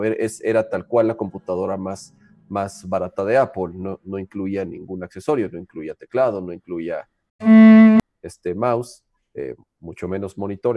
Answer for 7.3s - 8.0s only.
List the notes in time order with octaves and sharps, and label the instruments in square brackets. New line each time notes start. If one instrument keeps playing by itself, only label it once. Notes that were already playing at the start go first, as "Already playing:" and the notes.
[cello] A3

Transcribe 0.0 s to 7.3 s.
Era, es- era tal cual la computadora más, más barata de Apple. No, no incluía ningún accesorio, no incluía teclado, no incluía